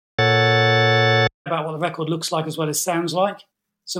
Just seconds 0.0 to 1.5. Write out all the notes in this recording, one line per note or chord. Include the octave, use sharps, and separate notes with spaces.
A#2 A4 C#5 F#5 A6